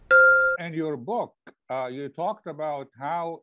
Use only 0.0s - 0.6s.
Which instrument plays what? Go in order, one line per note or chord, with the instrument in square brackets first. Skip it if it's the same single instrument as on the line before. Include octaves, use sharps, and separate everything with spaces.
[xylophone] C5 F6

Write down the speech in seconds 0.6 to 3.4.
in your book, uh, you talked about how